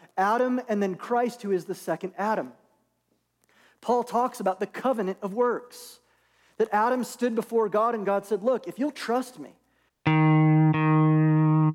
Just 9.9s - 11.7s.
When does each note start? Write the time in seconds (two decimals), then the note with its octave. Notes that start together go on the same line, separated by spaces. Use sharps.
10.07 D#3
10.74 D#3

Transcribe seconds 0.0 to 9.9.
Adam and then Christ, who is the second Adam. Paul talks about the covenant of works. That Adam stood before God and God said, Look, if you'll trust me,